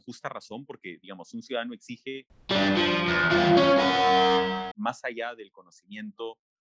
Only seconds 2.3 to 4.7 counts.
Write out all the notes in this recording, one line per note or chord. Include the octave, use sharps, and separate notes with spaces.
G3 D4
F3
E2
G3 F4
C#4
A#4 F#5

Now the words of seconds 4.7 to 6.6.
más allá del conocimiento